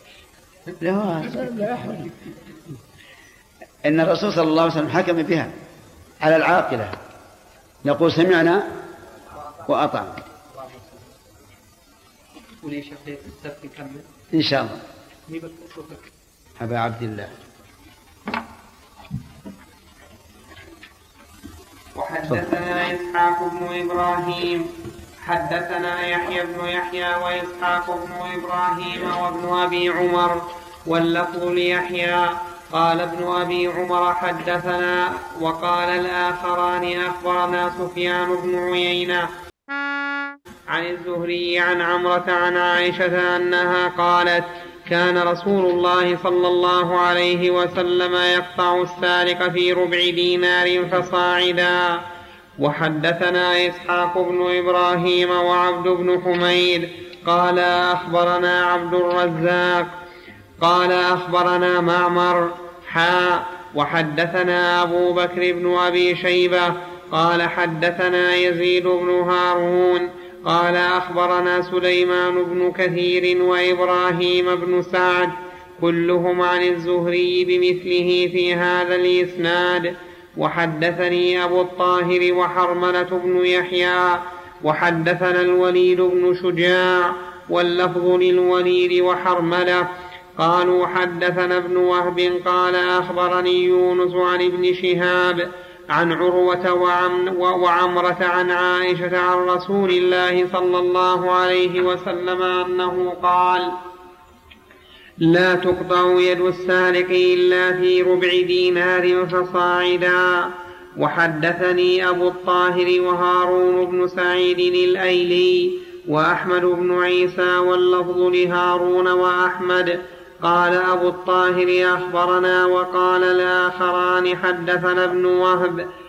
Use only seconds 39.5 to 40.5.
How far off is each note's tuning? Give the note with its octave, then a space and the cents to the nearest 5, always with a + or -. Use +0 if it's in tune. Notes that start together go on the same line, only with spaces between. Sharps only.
C#4 +30